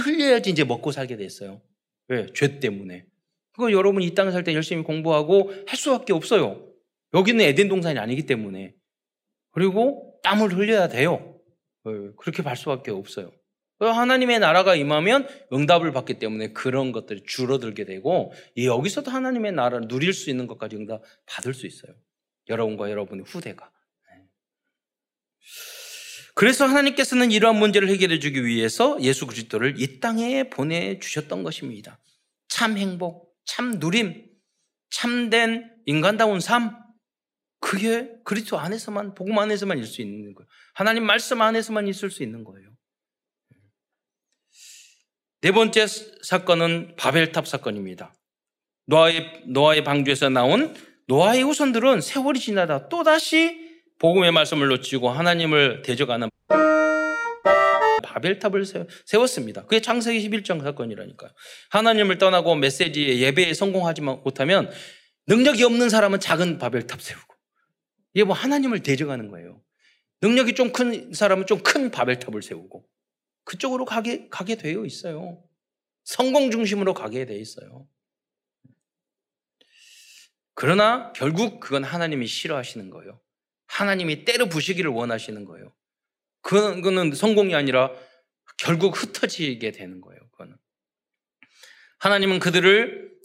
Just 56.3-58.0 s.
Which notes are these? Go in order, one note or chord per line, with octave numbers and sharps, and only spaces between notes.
D#4 A#4 D#5
G4 D5 E5 A#5
A4 A#5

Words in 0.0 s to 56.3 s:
흘려야지 이제 먹고 살게 됐어요. 왜? 죄 때문에. 그거 여러분 이 땅에 살때 열심히 공부하고 할 수밖에 없어요. 여기는 에덴 동산이 아니기 때문에. 그리고 땀을 흘려야 돼요. 어, 그렇게 할 수밖에 없어요. 하나님의 나라가 임하면 응답을 받기 때문에 그런 것들이 줄어들게 되고 여기서도 하나님의 나라를 누릴 수 있는 것까지 응답 받을 수 있어요. 여러분과 여러분의 후대가. 네. 그래서 하나님께서는 이러한 문제를 해결해 주기 위해서 예수 그리스도를 이 땅에 보내 주셨던 것입니다. 참 행복, 참 누림, 참된 인간다운 삶, 그게 그리스도 안에서만, 복음 안에서만 있을 수 있는 거예요. 하나님 말씀 안에서만 있을 수 있는 거예요. 네 번째 사건은 바벨탑 사건입니다. 노아의, 노아의 방주에서 나온 노아의 후손들은 세월이 지나다 또 다시 복음의 말씀을 놓치고 하나님을 대적하는